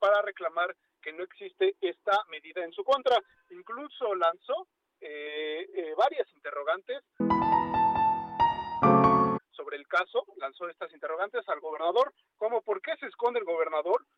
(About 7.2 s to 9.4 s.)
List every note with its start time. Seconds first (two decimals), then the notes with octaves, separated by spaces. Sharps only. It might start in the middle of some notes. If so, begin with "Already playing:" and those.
Already playing: E3 G#3 B3
7.30 B5
7.42 A5
7.52 A#5
7.74 A5
7.95 A5
8.40 A#5
8.82 C#3 F#3 A3 C4 D6
9.04 C#6